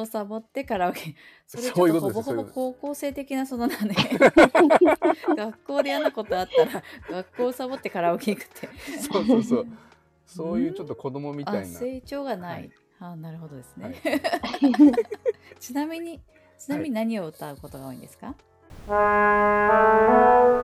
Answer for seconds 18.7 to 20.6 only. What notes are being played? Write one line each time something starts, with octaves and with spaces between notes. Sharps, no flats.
G#3
A3
B3